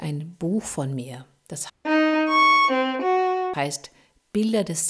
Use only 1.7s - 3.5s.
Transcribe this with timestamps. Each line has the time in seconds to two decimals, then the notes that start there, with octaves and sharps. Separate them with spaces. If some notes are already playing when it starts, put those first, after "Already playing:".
1.87 D#4
2.30 C#6
2.72 C4
3.03 F#4